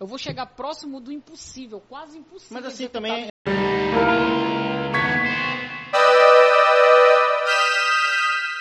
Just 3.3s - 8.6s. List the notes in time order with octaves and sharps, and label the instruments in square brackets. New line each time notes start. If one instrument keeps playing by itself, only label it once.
[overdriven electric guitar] D2 D#4 [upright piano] G3
[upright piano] A#3 E4 A#4
[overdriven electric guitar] C#2 F4
[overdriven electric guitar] D#2 B3 [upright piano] C#6 G#6 B6
[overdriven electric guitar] B3 C5
[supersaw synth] B4 D5 D#5 G5 D#6 E6
D#6 F6 G6 B6 E7